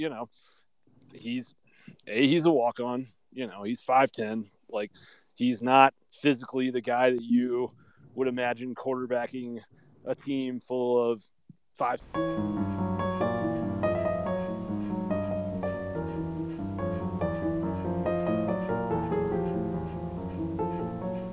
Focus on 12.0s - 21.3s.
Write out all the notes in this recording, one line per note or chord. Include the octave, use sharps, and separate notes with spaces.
E3 C#5
G#2
G2
F#3
F#3 C#5
A#2 D5
E3
G2
F2 D#5
E5
F3 D#5
F#3 C#5
A2
G#2
F#3
G2 D#5
F#3 D#5
F#2
D5
F#3
E2 A#4
E3
E3
G2
F2 C#5
F#3
E2 D5
E3
F#2
F3
F3 D#5
A2 D#5
F#3 D5
A#2 A#4
E2 A4
F#3 G#4
F3 G4
A2
E2
F3
F#2
E3
F3 A4
A#2 A4
F#3 C#5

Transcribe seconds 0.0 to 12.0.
you know he's a he's a walk on. You know he's five ten. Like he's not physically the guy that you would imagine quarterbacking a team full of five